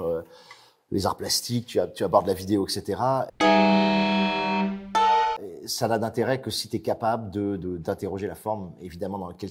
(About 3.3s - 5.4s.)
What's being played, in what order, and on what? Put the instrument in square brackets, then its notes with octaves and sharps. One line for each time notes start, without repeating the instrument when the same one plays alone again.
[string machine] G3 [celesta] D#4 B4 E5 [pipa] G#4 [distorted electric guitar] F#5 A#5
[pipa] A4 [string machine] A#4 D#5 F#5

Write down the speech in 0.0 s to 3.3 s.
euh, les arts plastiques, tu, tu, abordes la vidéo, etc.